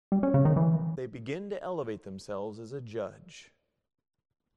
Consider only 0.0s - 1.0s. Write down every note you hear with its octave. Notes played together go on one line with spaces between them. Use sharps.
G3
C#4
C#3
D#3
E3